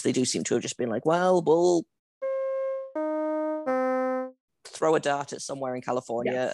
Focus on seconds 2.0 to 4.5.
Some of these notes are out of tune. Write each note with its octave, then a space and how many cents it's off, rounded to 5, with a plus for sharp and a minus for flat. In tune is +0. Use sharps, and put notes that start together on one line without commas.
C5 +35
D#4 -10
C4 -25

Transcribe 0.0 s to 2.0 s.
They do seem to have just been like, well, we'll